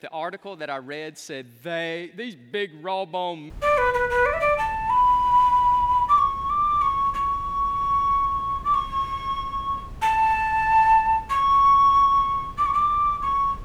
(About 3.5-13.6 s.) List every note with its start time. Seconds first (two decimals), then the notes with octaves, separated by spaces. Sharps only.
3.62 D5
3.78 B4
3.94 B4
4.10 B4
4.26 D5
4.33 E5
4.41 D5
4.58 A5
4.90 B5
6.09 D6
6.18 C#6
6.50 D6
6.82 C#6
7.14 C#6
8.65 D6
8.74 C#6
10.02 A5
11.30 C#6
12.58 D6
12.66 C#6
12.74 D6
13.22 C#6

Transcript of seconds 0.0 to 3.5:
the article that I read said they, these big raw bone